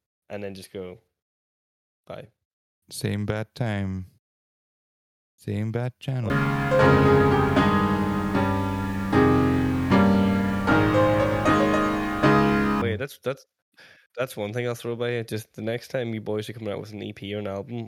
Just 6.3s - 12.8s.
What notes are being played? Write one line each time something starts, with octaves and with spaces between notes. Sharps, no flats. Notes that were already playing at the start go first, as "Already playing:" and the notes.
Already playing: D#2 C#3 G#3 C#4
C5
G1 F2 C#3 G#3 A#4
G#4
G4
G2 D#3 G#3 D#4 G#4
G2 G3 C#4
F2 C3 D#3 G#4
G2 G3 A#3 C#4
A#1 G#2 D#3 G#3 A#4
C5
C#5
D#2 D#3 G#3 D#5
C#5
D#5
C#2 C#3 G#3 D#4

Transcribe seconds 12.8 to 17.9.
Oh yeah, that's that's that's one thing I'll throw by you. Just the next time you boys are coming out with an EP or an album,